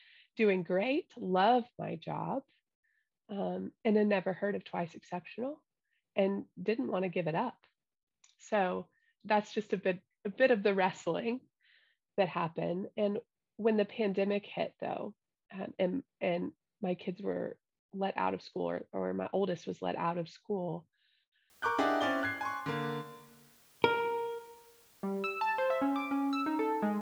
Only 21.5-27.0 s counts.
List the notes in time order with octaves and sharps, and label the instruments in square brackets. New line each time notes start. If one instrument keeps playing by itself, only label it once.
[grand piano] A#4 C#6 D6 F#6 G6
D4 E4 G4 G#4 D#5 F#5
C4 C#4 E4 D5 G7
F#6 G#6 C7
G#5 C6 C#6
D3 A#3
[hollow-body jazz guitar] A#4
[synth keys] G3
E6
A5
C5
E5
C#4
D6
C#4
E6
D#4
A4
G#3